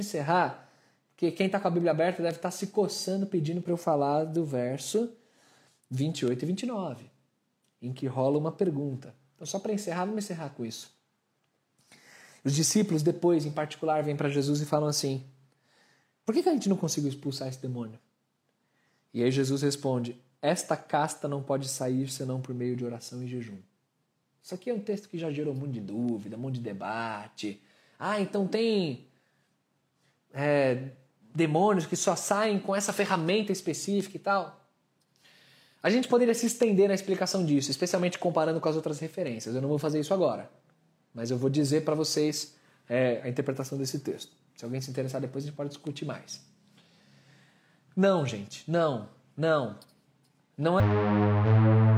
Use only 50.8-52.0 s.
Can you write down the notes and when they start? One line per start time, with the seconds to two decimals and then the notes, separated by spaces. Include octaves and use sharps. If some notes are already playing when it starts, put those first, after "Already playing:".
Already playing: G#2
51.45 A2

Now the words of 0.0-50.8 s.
encerrar, que quem está com a Bíblia aberta deve estar tá se coçando pedindo para eu falar do verso 28 e 29, em que rola uma pergunta. Então, só para encerrar, vamos encerrar com isso. Os discípulos, depois, em particular, vêm para Jesus e falam assim: Por que, que a gente não conseguiu expulsar esse demônio? E aí Jesus responde: Esta casta não pode sair senão por meio de oração e jejum. Isso aqui é um texto que já gerou um monte de dúvida, um monte de debate. Ah, então tem é, demônios que só saem com essa ferramenta específica e tal. A gente poderia se estender na explicação disso, especialmente comparando com as outras referências. Eu não vou fazer isso agora, mas eu vou dizer para vocês é, a interpretação desse texto. Se alguém se interessar depois, a gente pode discutir mais. Não, gente, não, não. Não